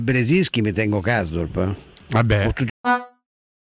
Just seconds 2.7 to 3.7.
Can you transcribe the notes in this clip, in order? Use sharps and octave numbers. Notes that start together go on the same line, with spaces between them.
B3